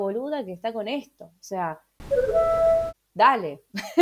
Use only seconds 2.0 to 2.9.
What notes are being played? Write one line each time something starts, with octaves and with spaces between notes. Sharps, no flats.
C#5
B4
C5
A4
E5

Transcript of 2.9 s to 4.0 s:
dale,